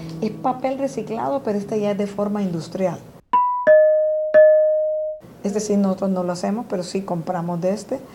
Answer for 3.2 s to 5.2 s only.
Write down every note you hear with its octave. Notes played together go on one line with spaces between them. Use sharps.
B5
D#5
D#5